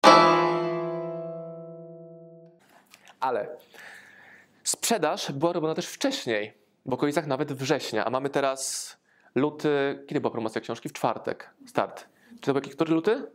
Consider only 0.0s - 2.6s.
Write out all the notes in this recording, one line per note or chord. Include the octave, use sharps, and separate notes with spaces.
E3 F3 E4